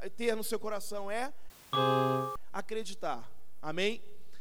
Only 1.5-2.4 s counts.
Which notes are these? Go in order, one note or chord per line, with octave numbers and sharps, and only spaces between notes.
C3 G#4 C5 D6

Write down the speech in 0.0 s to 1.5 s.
ter no seu coração é